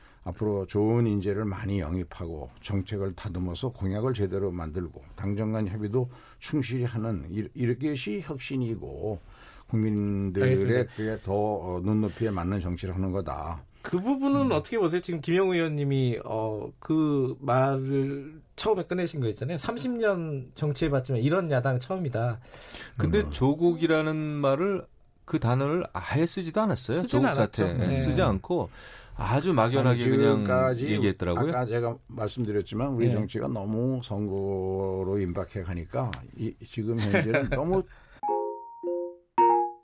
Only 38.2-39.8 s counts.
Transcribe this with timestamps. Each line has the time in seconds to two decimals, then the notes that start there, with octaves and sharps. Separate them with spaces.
38.23 G#5
38.28 F4 G#4 C5 A#5
38.83 F4 C5
39.38 F4 A#4 A#5
39.50 G#5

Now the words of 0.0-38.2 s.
앞으로 좋은 인재를 많이 영입하고 정책을 다듬어서 공약을 제대로 만들고 당정 간 협의도 충실히 하는 이렇게이 혁신이고 국민들의 그게 더 어, 눈높이에 맞는 정치를 하는 거다. 그 부분은 음. 어떻게 보세요? 지금 김영우 의원님이 어, 그 말을 처음에 꺼내신 거 있잖아요. 30년 정치해봤지만 이런 야당 처음이다. 근데 음. 조국이라는 말을 그 단어를 아예 쓰지도 않았어요. 조국 사태 네. 쓰지 않고 아주 막연하게 그냥 얘기했더라고요. 아까 제가 말씀드렸지만 우리 네. 정치가 너무 선거로 임박해 가니까 이, 지금 현재는 너무